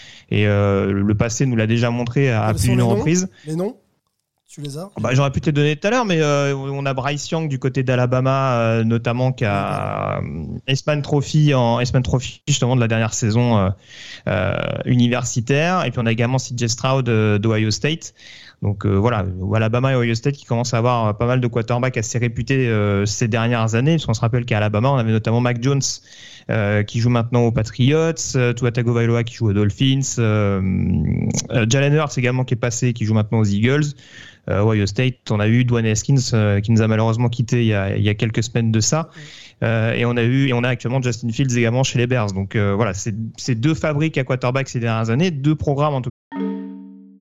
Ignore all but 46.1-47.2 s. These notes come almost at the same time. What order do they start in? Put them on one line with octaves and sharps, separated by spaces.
C#4 G3 A4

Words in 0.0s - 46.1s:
Et euh, le passé nous l'a déjà montré à, à plus d'une reprise. Les noms? Tu les as Bah, J'aurais pu te les donner tout à l'heure, mais euh, on a Bryce Young du côté d'Alabama, euh, notamment qui a Eastman Trophy en Trophy justement de la dernière saison euh, universitaire, et puis on a également CJ Stroud d'Ohio State. Donc voilà, Alabama et Ohio State qui commencent à avoir pas mal de quarterbacks assez réputés ces dernières années, parce qu'on se rappelle qu'à Alabama, on avait notamment Mac Jones qui joue maintenant aux Patriots, Tua Tagovailoa qui joue aux Dolphins, Jalen Hurts également qui est passé, qui joue maintenant aux Eagles. Euh, Ohio State, on a eu Dwayne Haskins euh, qui nous a malheureusement quitté il y a, il y a quelques semaines de ça. Euh, et on a eu et on a actuellement Justin Fields également chez les Bears. Donc euh, voilà, c'est deux fabriques à quarterback ces dernières années, deux programmes en tout